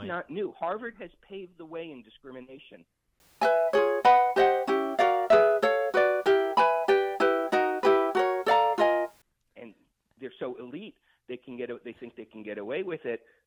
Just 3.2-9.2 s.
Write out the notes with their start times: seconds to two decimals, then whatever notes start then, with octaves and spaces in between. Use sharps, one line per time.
3.41 B4 E5 G#5
3.73 F4 G#4 C#5
4.05 B4 D#5 F#5 B5
4.36 G4 C5 D#5 F#5
4.67 C#4 E4 G4
4.99 F#4 A#4 D5 F5
5.30 G#4 B4 E5
5.62 A4 C#5 F5
5.94 F#4 B4 D5
6.26 E4 G4 A#4
6.57 B4 E5 G#5 B5
6.88 G4 B4 D5 G5
7.20 E4 G4 B4
7.52 D#4 F#4 A#4 D#5
7.83 E4 G4 B4
8.15 F#4 A#4 C#5
8.46 A4 D5 F5 A#5
8.78 F4 A#4 D#5 G#5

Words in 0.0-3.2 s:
is not new. Harvard has paved the way in discrimination,